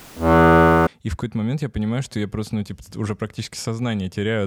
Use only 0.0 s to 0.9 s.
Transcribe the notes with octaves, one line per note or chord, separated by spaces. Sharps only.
E2